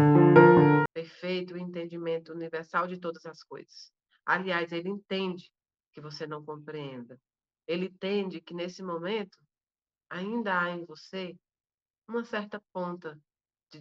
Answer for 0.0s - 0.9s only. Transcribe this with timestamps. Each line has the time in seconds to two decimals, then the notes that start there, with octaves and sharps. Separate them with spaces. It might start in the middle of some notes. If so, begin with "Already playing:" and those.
Already playing: D3
0.15 F3
0.36 F3 A#4
0.57 D3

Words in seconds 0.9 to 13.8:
perfeito, um entendimento universal de todas as coisas. Aliás, ele entende que você não compreenda. Ele entende que nesse momento ainda há em você uma certa ponta de